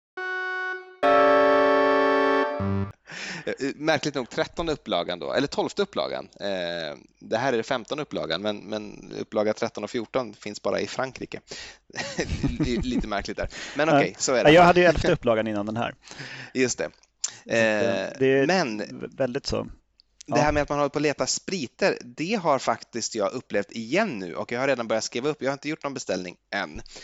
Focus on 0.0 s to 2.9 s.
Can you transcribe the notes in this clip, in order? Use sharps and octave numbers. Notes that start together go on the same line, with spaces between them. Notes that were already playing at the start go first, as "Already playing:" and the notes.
F#4
C#4 G4 A4 D5 F5 E6
G2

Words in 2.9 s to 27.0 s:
Eh, Märkligt nog trettonde upplagan då, eller tolfte upplagan. Eh, det här är det femtonde upplagan, men, men upplaga 13 och 14 finns bara i Frankrike. Lite märkligt där. Men okej, Ja. så är det. jag hade ju elfte upplagan innan den här. Just det. Att, eh, det är men väldigt så. det här med att man håller på att leta spriter, det har faktiskt jag upplevt igen nu och jag har redan börjat skriva upp. Jag har inte gjort någon beställning än,